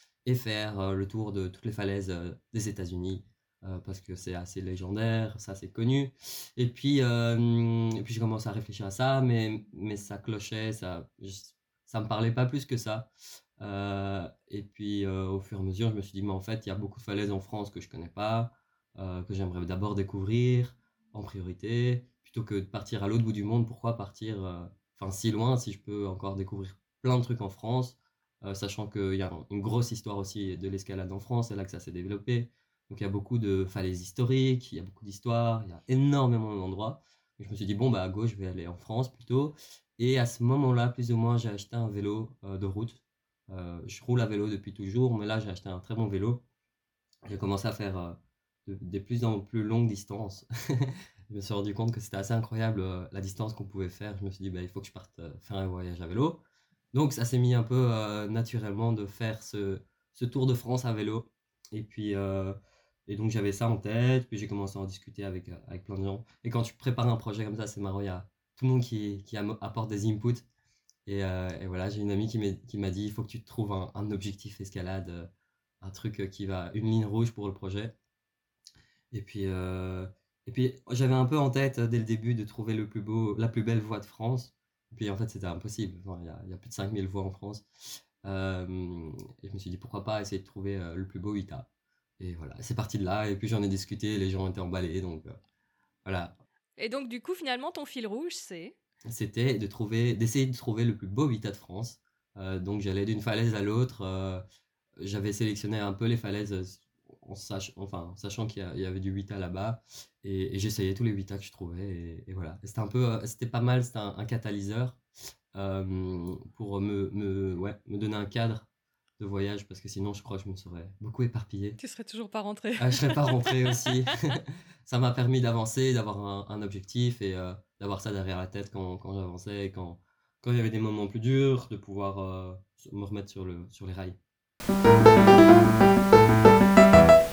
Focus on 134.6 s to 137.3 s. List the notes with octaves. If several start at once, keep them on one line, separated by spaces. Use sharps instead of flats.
G3
A2 A#4
A2
A4
G3
G4
G3
E4
A2 F4
A2
G3 G4
G3
A2 A4
A2
G3 A4
G3
G3 E5
E2 E5
E5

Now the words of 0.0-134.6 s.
et faire euh, le tour de toutes les falaises des États-Unis parce que c'est assez légendaire, ça c'est connu. Et puis, et puis j'ai commencé à réfléchir à ça, mais mais ça clochait, ça je- ça me parlait pas plus que ça. Euh, et puis euh, au fur et à mesure, je me suis dit, mais en fait, il y a beaucoup de falaises en France que je connais pas, euh, que j'aimerais d'abord découvrir en priorité, plutôt que de partir à l'autre bout du monde. Pourquoi partir, enfin si loin, si je peux encore découvrir plein de trucs en France, sachant qu'il y a une grosse histoire aussi de l'escalade en France, c'est là que ça s'est développé. Donc il y a beaucoup de falaises historiques, il y a beaucoup d'histoires, il y a énormément d'endroits. Je me suis dit bon bah à gauche, je vais aller en France plutôt. Et à ce moment-là, plus ou moins, j'ai acheté un vélo euh, de route. Euh, je roule à vélo depuis toujours, mais là j'ai acheté un très bon vélo. J'ai commencé à faire euh, de- des plus en plus longues distances. je me suis rendu compte que c'était assez incroyable euh, la distance qu'on pouvait faire. Je me suis dit bah il faut que je parte faire un voyage à vélo. Donc ça s'est mis un peu naturellement de faire ce, tour de France à vélo. Et puis et donc j'avais ça en tête, puis j'ai commencé à en discuter avec, avec plein de gens. Et quand tu prépares un projet comme ça, c'est marrant, il y a tout le monde qui, apporte des inputs. Et, euh, et voilà, j'ai une amie qui m'a dit, il faut que tu te trouves un, objectif escalade, euh, un truc euh, qui va, une ligne rouge pour le projet. Et puis, et puis j'avais un peu en tête dès le début de trouver le plus beau, la plus belle voie de France. Et puis en fait, c'était impossible. Il y a, plus de 5000 voies en France. Et je me suis dit, pourquoi pas essayer de trouver le plus beau ITA. Et voilà, c'est parti de là. Et puis j'en ai discuté, les gens étaient emballés. Donc voilà, Et donc, du coup, finalement, ton fil rouge, c'est? C'était de trouver, d'essayer de trouver le plus beau habitat de France. Euh, donc j'allais d'une falaise à l'autre. euh, J'avais sélectionné un peu les falaises en, sach enfin, en sachant qu'il y, avait du habitat là-bas. Et, et j'essayais tous les habitats que je trouvais. Et, et voilà, c'était un peu, euh, c'était pas mal. C'était un, un catalyseur euh, pour me, me, ouais, me donner un cadre de voyage parce que sinon je crois que je me serais beaucoup éparpillé. Tu serais toujours pas rentré. Ah, je serais pas rentré aussi. ça m'a permis d'avancer, d'avoir un, un objectif et euh, d'avoir ça derrière la tête quand, quand j'avançais et quand, quand il y avait des moments plus durs, de pouvoir euh, me remettre sur, le, sur les rails.